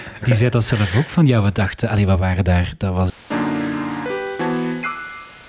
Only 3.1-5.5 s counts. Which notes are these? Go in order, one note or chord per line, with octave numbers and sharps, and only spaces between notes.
F#2 A#2 D3 A#3 D4 D#4
G4 B4
E3 B3 F#4 C5 A5 G#6
D6 E6 F#6 C7 D#7